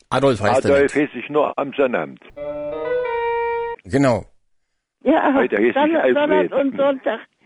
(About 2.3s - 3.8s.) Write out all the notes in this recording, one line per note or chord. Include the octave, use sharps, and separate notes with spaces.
D3
D#3
B4
A#4